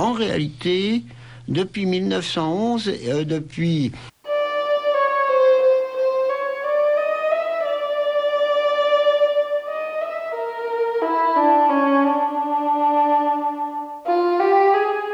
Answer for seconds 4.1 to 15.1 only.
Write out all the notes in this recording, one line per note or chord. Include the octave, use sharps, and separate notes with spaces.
D5
C#5
C5
C5
C5
C#5
D5
D#5
E5
D5
D#5
E5
A#4
E4
D4
C#4
D4
F4
G4
G#4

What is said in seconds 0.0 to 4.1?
En réalité, depuis 1911, depuis